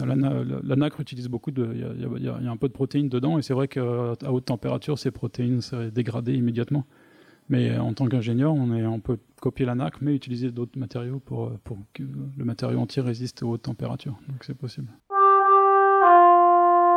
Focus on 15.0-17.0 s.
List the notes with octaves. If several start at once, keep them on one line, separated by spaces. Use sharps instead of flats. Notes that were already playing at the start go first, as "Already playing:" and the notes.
G4
G4
F4